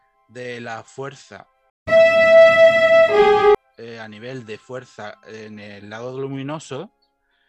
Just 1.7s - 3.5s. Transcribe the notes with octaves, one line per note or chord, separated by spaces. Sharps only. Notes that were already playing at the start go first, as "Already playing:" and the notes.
E5
G4 G#4